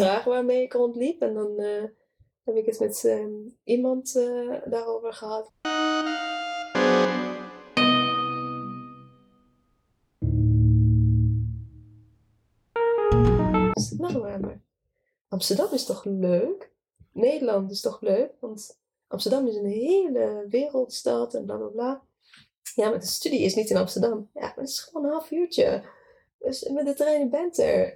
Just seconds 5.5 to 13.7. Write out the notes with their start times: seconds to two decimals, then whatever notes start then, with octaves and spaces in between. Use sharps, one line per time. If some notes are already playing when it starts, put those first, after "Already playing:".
5.65 D#4 F#5
6.06 F5
6.75 F#3 B3 D4 G#4 C5
7.77 C2 B3 D#5
10.22 D2 A2 D#4
12.76 A#4
12.98 G#4
13.12 A#2
13.25 F2 F#3
13.39 D#4
13.54 A4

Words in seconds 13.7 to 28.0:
Dus, nou, maar, maar Amsterdam is toch leuk? Nederland is toch leuk? Want Amsterdam is een hele wereldstad en bla bla bla. Ja, maar de studie is niet in Amsterdam. Ja, maar het is gewoon een half uurtje. Dus met de trein bent er.